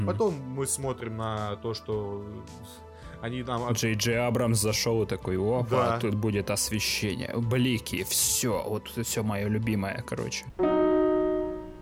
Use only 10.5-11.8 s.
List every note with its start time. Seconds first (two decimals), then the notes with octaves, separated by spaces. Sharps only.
10.59 F#3 D#4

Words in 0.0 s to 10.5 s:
Потом мы смотрим на то, что они нам... Джей Джей Абрамс зашел и такой, опа, да. тут будет освещение, блики, все, вот все мое любимое, короче.